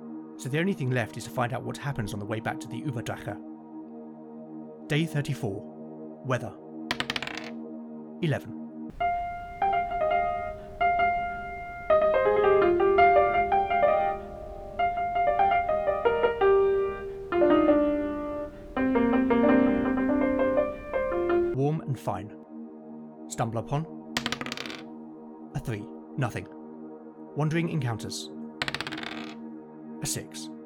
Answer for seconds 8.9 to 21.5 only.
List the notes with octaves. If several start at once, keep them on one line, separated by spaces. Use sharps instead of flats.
F5
G5
F5
F5
D#5
F5
F5
F5
D#5
D#5
C5
G#4
G#4
G4
F4
G4
F5
D5
F5
G5
F5
D5
D#5
F5
F5
F5
D5
G5
F5
D#5
D5
A#4
A#4
G4
F4
D4
D#4
D4
C4
A#3
C4
A#3
D4
C4
C4
C4
C4
D4
C5
C5
D5
C5
F4
F4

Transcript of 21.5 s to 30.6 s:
Warm and fine. Stumble upon. A 3. Nothing. Wandering encounters. A 6.